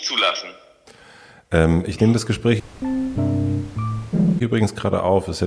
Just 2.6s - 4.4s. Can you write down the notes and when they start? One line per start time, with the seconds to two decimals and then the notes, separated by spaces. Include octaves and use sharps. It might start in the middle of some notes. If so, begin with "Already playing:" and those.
2.82 C4 A5
3.16 G2 C3 G#3 D4 A#4 E5
3.76 A2 D6
4.13 D#3 F3 G3 G#3 A#3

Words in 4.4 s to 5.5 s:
übrigens gerade auf, ist ja